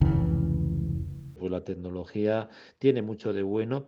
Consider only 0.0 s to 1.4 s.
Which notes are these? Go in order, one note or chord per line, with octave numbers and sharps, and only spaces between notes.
F1 C#2 C#3 E3